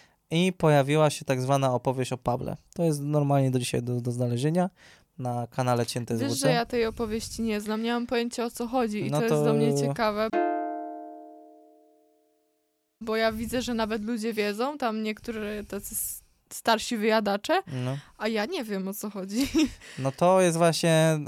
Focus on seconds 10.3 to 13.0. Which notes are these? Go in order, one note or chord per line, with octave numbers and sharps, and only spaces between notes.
D#4 F4 A4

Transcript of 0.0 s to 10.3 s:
i pojawiła się tak zwana opowieść o Pawle. To jest normalnie do dzisiaj do, do znalezienia na kanale Cięte Wiesz, ZWC. że ja tej opowieści nie znam, nie mam pojęcia o co chodzi i No to, to- jest do mnie ciekawe,